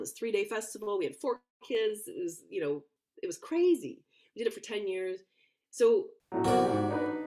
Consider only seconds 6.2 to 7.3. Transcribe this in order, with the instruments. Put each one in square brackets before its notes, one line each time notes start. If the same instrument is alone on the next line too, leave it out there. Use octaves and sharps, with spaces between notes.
[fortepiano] A2 F#3
[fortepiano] C2 B3 A#4 [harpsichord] F#4 D5
[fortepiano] G#2 G4
D4 D#4 B4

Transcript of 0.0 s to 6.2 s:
this three day festival. We had four kids. It was, you know, it was crazy. We did it for 10 years. So